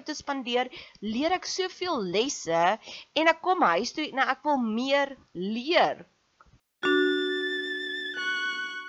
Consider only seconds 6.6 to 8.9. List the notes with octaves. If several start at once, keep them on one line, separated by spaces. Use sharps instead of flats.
D4 F#4 A6
C#6 F#6